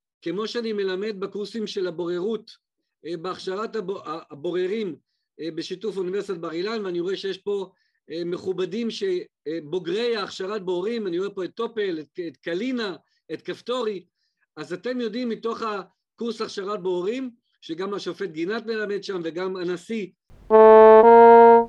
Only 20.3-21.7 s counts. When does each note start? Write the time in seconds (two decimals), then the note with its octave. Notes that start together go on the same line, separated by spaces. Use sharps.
20.51 A3
21.03 A#3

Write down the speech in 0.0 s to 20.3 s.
כמו שאני מלמד בקורסים של הבוררות, אה, בהכשרת הבוררים אה, בשיתוף אוניברסיטת בר אילן, ואני רואה שיש פה אה, מכובדים שבוגרי ההכשרת בוררים, אני רואה פה את טופל, את, את קלינה, את כפתורי, אז אתם יודעים מתוך הקורס הכשרת בוררים, שגם השופט גינת מלמד שם וגם הנשיא